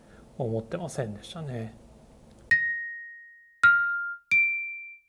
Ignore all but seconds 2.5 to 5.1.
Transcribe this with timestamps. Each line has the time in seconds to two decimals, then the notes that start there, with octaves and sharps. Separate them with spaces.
2.51 A#6
3.63 F6
4.31 D7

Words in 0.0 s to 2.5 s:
思ってませんでしたね。